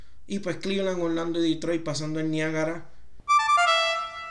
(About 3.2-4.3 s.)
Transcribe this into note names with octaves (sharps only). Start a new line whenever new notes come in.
D6
A5
D6
F5
E5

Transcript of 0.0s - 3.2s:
Y pues Cleveland, Orlando y Detroit pasando en Niagara